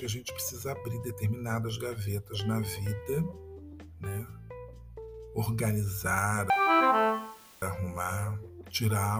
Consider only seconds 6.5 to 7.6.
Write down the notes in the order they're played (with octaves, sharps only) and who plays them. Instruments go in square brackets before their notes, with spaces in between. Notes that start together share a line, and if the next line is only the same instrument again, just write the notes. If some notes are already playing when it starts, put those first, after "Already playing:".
Already playing: [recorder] G5
[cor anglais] G4
E4
C4
A3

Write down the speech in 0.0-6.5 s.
que a gente precisa abrir determinadas gavetas na vida, né? Organizar,